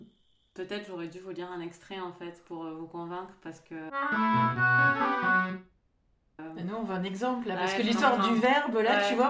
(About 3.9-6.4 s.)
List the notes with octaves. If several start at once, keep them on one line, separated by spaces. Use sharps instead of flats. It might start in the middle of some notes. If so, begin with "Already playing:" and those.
C#4
D4
A3 E4
B2
B2 F#4
C#4
A4
B3 G4
G4
F#3 F#4